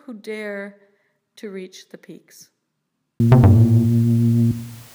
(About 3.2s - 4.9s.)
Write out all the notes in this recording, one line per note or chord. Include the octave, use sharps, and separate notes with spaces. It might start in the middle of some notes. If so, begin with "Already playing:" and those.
Already playing: A#2
C3
G2
A2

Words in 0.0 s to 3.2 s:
who dare to reach the peaks,